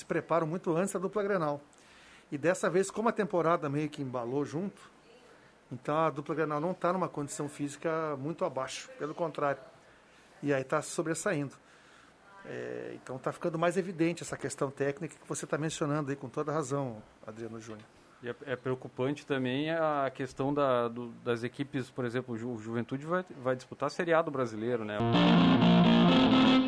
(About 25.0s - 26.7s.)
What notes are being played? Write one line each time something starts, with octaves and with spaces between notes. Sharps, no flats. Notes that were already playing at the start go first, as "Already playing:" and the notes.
Already playing: A#2
F3 D4
A#3
A#2 C4
F3 A#3
F3 A#3
A2 C4
A2 C4
C4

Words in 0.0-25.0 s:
se preparam muito antes da dupla Grenal. E dessa vez, como a temporada meio que embalou junto, então a dupla Grenal não está numa condição física muito abaixo, pelo contrário. E aí está sobressaindo. É, então está ficando mais evidente essa questão técnica que você está mencionando aí com toda razão, Adriano Júnior. E é, é, preocupante também a questão da, do, das equipes, por exemplo, o Ju, Juventude vai, vai disputar a Série A do brasileiro, né?